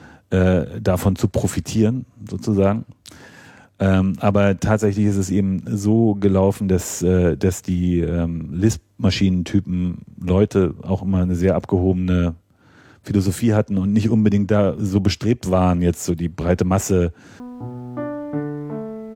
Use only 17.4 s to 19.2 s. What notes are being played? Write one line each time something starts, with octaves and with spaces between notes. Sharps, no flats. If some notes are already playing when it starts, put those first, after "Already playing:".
Already playing: B3
B2
D4
D3
A3